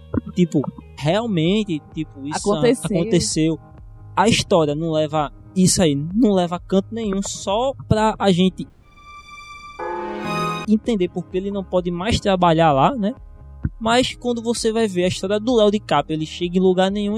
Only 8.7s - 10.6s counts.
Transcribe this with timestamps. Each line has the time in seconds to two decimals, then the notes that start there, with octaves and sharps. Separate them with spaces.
8.81 D6
9.79 F3 G#3 D#4 F#4 G#4 B4
10.24 E2 G#5 C6 D#6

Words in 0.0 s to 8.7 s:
tipo, realmente, tipo, isso Aconteceu. aconteceu. A história não leva isso aí, não leva a canto nenhum, só pra a gente